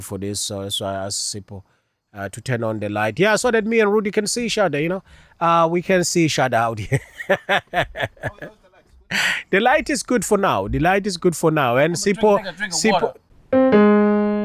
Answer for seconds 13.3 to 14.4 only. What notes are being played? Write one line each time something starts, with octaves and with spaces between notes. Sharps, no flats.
C4
G#3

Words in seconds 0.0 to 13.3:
for this. So why I asked Sipo uh, to turn on the light. Yeah, so that me and Rudy can see each other, you know. Uh, we can see each other out here. the light is good for now. The light is good for now. And Sipo, drink Sipo.